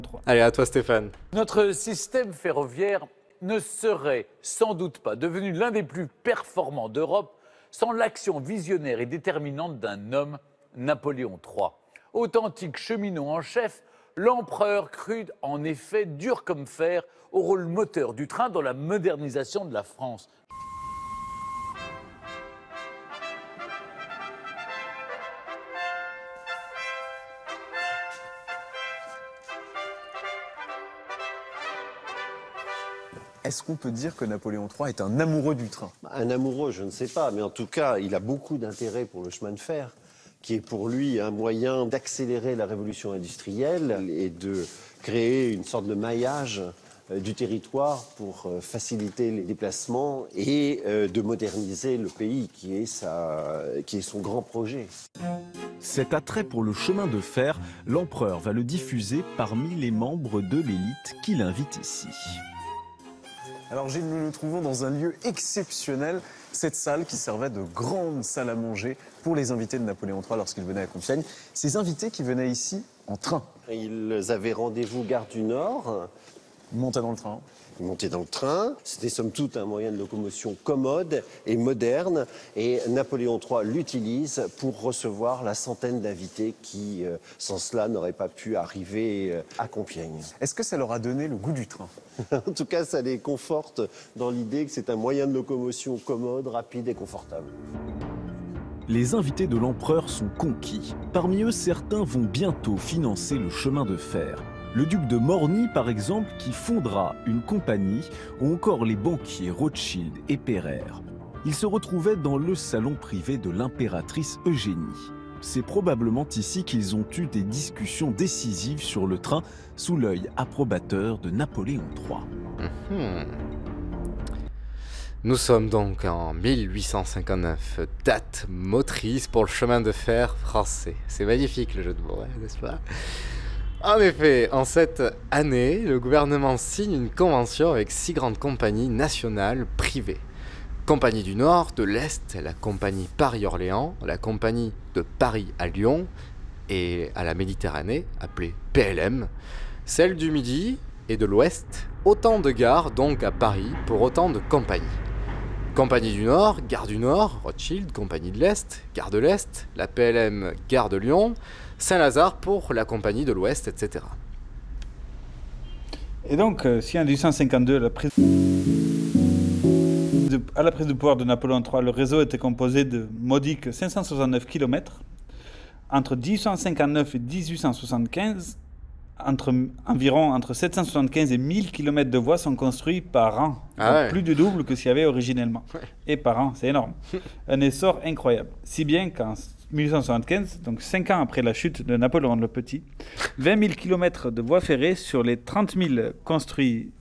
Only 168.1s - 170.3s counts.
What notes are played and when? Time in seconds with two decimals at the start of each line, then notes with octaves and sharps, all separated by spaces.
168.17 F#2 C#3 F#3 C#4 E4
168.66 C#3 E3 A3
169.14 F#2 E3 B3
169.63 E3 C#4 F#4
170.12 C#3 E3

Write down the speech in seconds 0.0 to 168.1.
III. Allez, à toi Stéphane. Notre système ferroviaire ne serait sans doute pas devenu l'un des plus performants d'Europe sans l'action visionnaire et déterminante d'un homme, Napoléon III. Authentique cheminot en chef, l'empereur crut en effet dur comme fer au rôle moteur du train dans la modernisation de la France. Est-ce qu'on peut dire que Napoléon III est un amoureux du train? Un amoureux, je ne sais pas, mais en tout cas, il a beaucoup d'intérêt pour le chemin de fer, qui est pour lui un moyen d'accélérer la révolution industrielle et de créer une sorte de maillage euh, du territoire pour euh, faciliter les déplacements et euh, de moderniser le pays, qui est, sa, qui est son grand projet. Cet attrait pour le chemin de fer, l'empereur va le diffuser parmi les membres de l'élite qu'il invite ici. Alors Gilles, nous nous trouvons dans un lieu exceptionnel, cette salle qui servait de grande salle à manger pour les invités de Napoléon III lorsqu'il venait à Compiègne. Ces invités qui venaient ici en train. Ils avaient rendez-vous gare du Nord. Montaient dans le train. Montaient dans le train. C'était somme toute un moyen de locomotion commode et moderne. Et Napoléon III l'utilise pour recevoir la centaine d'invités qui, euh, sans cela, n'auraient pas pu arriver euh, à Compiègne. Est-ce que ça leur a donné le goût du train? En tout cas, ça les conforte dans l'idée que c'est un moyen de locomotion commode, rapide et confortable. Les invités de l'empereur sont conquis. Parmi eux, certains vont bientôt financer le chemin de fer. Le duc de Morny, par exemple, qui fondera une compagnie, ou encore les banquiers Rothschild et Pereire. Ils se retrouvaient dans le salon privé de l'impératrice Eugénie. C'est probablement ici qu'ils ont eu des discussions décisives sur le train sous l'œil approbateur de Napoléon III. Hmm. Nous sommes donc en 1859, date motrice pour le chemin de fer français. C'est magnifique le jeu de mots, hein, n'est-ce pas? En effet, en cette année, le gouvernement signe une convention avec six grandes compagnies nationales privées. Compagnie du Nord, de l'Est, la compagnie Paris-Orléans, la compagnie de Paris à Lyon et à la Méditerranée, appelée PLM, celle du Midi et de l'Ouest, autant de gares donc à Paris pour autant de compagnies. Compagnie du Nord, Gare du Nord, Rothschild, Compagnie de l'Est, Gare de l'Est, la PLM, Gare de Lyon, Saint-Lazare pour la Compagnie de l'Ouest, etc. Et donc, euh, si en 1852, la prise